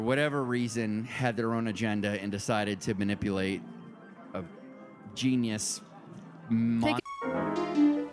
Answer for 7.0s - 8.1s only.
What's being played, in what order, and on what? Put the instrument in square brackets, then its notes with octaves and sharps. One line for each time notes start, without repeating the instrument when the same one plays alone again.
[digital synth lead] C#6
[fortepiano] E2 C4 A#4
E3 G#3 D#4
[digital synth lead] F4
D4
[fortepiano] B4